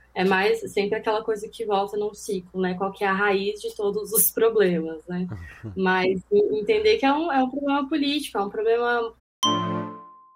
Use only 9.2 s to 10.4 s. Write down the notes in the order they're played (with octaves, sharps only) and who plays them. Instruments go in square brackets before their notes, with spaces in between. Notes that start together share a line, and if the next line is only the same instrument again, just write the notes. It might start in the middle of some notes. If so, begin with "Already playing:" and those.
[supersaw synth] A2 F3 A3 D4 [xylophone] C6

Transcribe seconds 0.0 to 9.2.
é mais sempre aquela coisa que volta num ciclo, né? Qual que é a raiz de todos os problemas, né? Mas entender que é um, é um problema político, é um problema